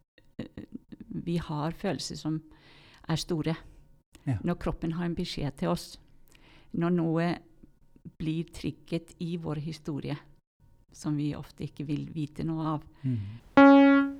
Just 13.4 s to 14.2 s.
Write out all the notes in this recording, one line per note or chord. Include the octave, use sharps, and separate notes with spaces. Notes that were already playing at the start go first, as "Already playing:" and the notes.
C#4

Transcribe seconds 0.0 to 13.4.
uh, vi har følelser som er store. Ja. Når kroppen har en beskjed til oss. Når noe blir trigget i vår historie, som vi ofte ikke vil vite noe av, Mm.